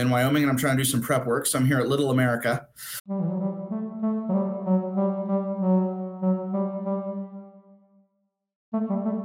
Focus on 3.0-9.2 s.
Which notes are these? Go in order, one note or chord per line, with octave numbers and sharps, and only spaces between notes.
G3
E3
F#3
G3
A3
A3
F#3
G3
F#3
G3
G3
F#3
F#3
G3
G3
A3
G3
A3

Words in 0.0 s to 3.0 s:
in Wyoming, and I'm trying to do some prep work. So I'm here at Little America,